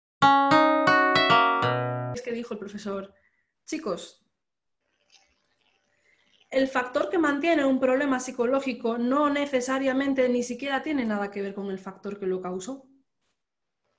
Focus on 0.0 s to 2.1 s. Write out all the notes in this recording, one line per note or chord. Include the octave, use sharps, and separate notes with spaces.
C#4
D#4
F#4
E5
A#3
B2